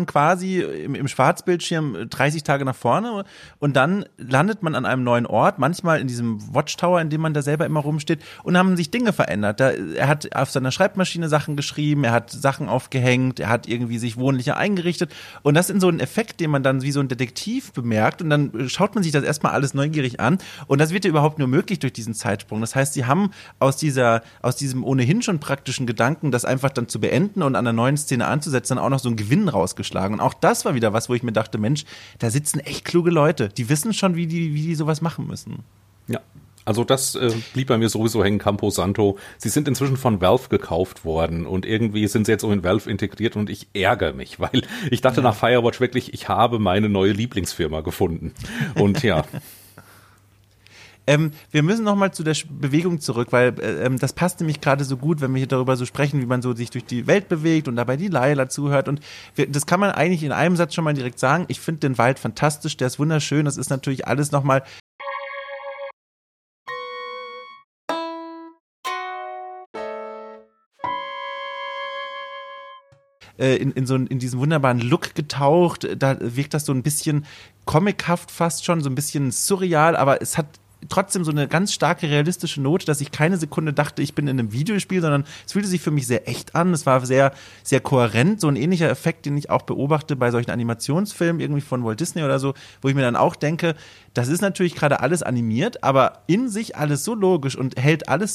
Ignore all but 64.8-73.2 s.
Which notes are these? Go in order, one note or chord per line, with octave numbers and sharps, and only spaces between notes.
C#5 G#5 A#5 C6 C#6
B4 C6 C#6 A#6
E4
F#4 D#5 F#5 C6
A3 A4 C#5 D#5 E5
C#5 B5 C6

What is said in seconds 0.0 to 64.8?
quasi im, im Schwarzbildschirm 30 Tage nach vorne und dann landet man an einem neuen Ort, manchmal in diesem Watchtower, in dem man da selber immer rumsteht und haben sich Dinge verändert. Da, er hat auf seiner Schreibmaschine Sachen geschrieben, er hat Sachen aufgehängt, er hat irgendwie sich wohnlicher eingerichtet und das ist so ein Effekt, den man dann wie so ein Detektiv bemerkt und dann schaut man sich das erstmal alles neugierig an und das wird ja überhaupt nur möglich durch diesen Zeitsprung. Das heißt, sie haben aus dieser, aus diesem ohnehin schon praktischen Gedanken, das einfach dann zu beenden und an der neuen Szene anzusetzen, dann auch noch so einen Gewinn rausgeschlagen. Und auch das war wieder was, wo ich mir dachte, Mensch, da sitzen echt kluge Leute. Die wissen schon, wie die, wie die sowas machen müssen. Ja, also das äh, blieb bei mir sowieso hängen, Campo Santo. Sie sind inzwischen von Valve gekauft worden und irgendwie sind sie jetzt auch in Valve integriert und ich ärgere mich, weil ich dachte ja. nach Firewatch wirklich, ich habe meine neue Lieblingsfirma gefunden. Und ja. Ähm, wir müssen noch mal zu der Bewegung zurück, weil äh, ähm, das passt nämlich gerade so gut, wenn wir hier darüber so sprechen, wie man so sich durch die Welt bewegt und dabei die Laila zuhört. Und wir, das kann man eigentlich in einem Satz schon mal direkt sagen. Ich finde den Wald fantastisch, der ist wunderschön. Das ist natürlich alles noch mal